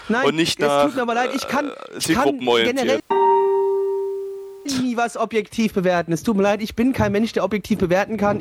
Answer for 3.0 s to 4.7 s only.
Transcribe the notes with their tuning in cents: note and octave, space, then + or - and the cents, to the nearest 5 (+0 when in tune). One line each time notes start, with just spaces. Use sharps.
G4 +0 A#5 +0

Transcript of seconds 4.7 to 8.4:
nie was objektiv bewerten. Es tut mir leid, ich bin kein Mensch, der objektiv bewerten kann.